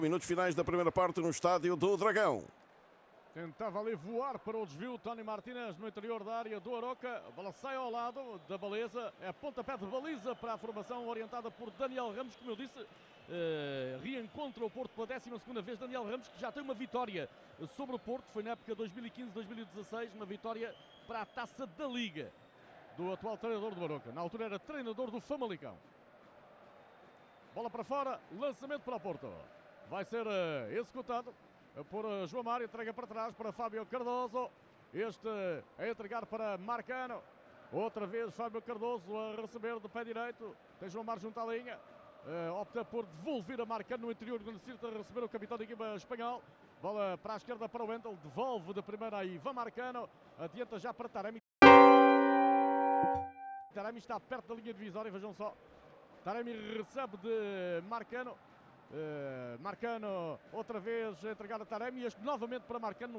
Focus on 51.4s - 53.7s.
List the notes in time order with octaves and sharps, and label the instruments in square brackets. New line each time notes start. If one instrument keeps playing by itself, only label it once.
[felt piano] C#4 B4 A#5 [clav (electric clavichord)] G4 C5 [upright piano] G5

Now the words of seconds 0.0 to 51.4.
Minutos finais da primeira parte no estádio do Dragão. Tentava ali voar para o desvio Tony Martínez no interior da área do Aroca. A bola sai ao lado da baliza. É pontapé de baliza para a formação orientada por Daniel Ramos, como eu disse. Uh, reencontra o Porto pela 12 vez. Daniel Ramos, que já tem uma vitória sobre o Porto. Foi na época 2015-2016, uma vitória para a taça da Liga do atual treinador do Aroca. Na altura era treinador do Famalicão. Bola para fora, lançamento para o Porto. Vai ser uh, executado por eh, João Mário, entrega para trás para Fábio Cardoso. Este a entregar para Marcano. Outra vez Fábio Cardoso a receber do pé direito. Tem João Mário junto à linha. Uh, opta por devolver a Marcano no interior quando a receber o capitão da equipa espanhol. Bola para a esquerda para o Wendel. Devolve da primeira aí Ivan Marcano. Adianta já para Taremi.